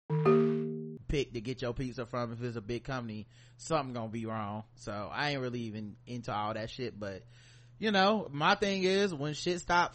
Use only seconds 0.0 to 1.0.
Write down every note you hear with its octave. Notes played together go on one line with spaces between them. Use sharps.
D#3
A#3 G4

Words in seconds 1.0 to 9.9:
pick to get your pizza from, if it's a big company, something gonna be wrong. So I ain't really even into all that shit. But you know, my thing is when shit stop